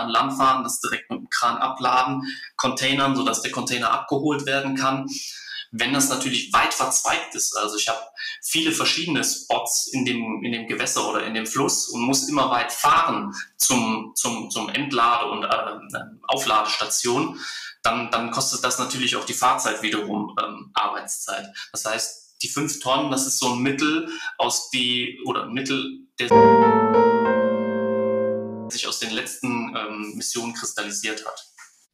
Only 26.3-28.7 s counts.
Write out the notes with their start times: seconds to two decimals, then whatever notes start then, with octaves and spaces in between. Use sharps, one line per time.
26.31 A2 G3 A#3 A#4
26.62 A4
26.94 A#4
27.25 C5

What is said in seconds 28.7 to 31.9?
sich aus den letzten ähm, Missionen kristallisiert hat.